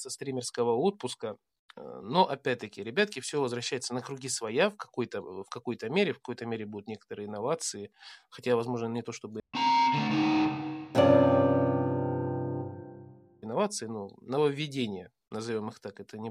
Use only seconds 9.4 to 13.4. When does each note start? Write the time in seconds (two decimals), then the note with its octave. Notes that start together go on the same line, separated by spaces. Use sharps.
9.55 C4 A#5
9.94 D3 A3
10.10 C#2 D#4
10.95 G2 C3 F3 C#4 D5